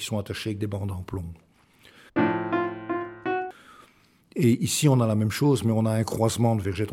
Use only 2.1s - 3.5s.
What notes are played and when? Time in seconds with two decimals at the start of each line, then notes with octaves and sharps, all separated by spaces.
2.16 A2 F3 D4
2.52 F4
2.89 F4
3.26 F#4